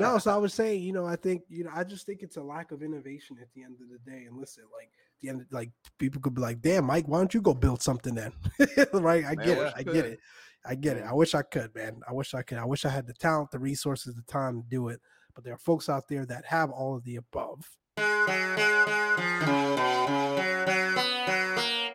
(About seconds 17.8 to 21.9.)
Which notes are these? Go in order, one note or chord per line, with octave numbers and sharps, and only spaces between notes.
G#3
F#3
G#3
G#3
F3
D#3
C#3
B2
C#3
F#3
F#3
B3
F#3
A#3